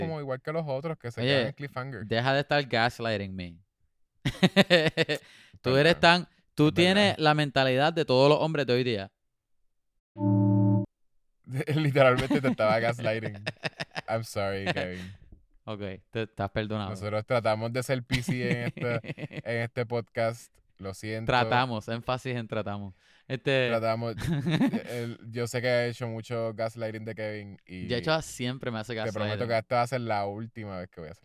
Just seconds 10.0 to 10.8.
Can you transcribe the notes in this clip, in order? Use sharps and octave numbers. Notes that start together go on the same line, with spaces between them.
A2 G3 D4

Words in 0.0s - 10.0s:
como igual que los otros que se Oye, quedan en cliffhanger. Deja de estar gaslighting me. tú eres tan, tú Es tienes la mentalidad de todos los hombres de hoy día.